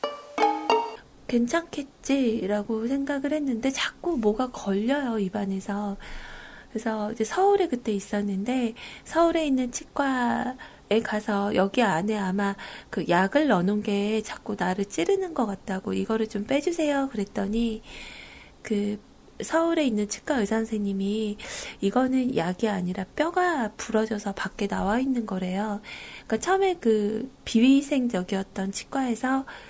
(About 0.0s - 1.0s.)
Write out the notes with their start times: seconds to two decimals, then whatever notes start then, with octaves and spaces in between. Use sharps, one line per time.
0.04 D5
0.38 D#4 A4 G#5
0.70 A4 A#5